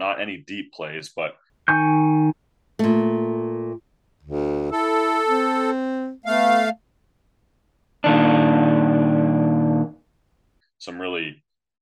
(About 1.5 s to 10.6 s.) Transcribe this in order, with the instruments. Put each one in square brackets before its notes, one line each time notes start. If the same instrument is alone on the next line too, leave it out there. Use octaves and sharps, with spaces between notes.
[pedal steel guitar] D#3 G#5 C#6 G6
[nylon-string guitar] A#2 A3
[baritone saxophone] D2
[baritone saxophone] E4 [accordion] A4
[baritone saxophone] C4
[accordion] A3 F5 [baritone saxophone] B3
[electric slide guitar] A#2 D#3 D4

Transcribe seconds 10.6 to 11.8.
some really